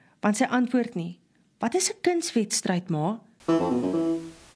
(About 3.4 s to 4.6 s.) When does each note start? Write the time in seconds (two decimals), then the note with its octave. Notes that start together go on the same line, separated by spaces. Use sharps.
3.48 E3
3.59 F2
3.70 B2
3.82 F#2
3.93 E3